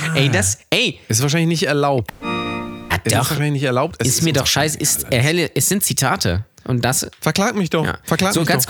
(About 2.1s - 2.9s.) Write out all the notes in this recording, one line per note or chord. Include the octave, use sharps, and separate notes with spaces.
G#2 F3 A#3 D4 D#6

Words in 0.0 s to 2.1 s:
Ey, das, ey, Ist wahrscheinlich nicht erlaubt.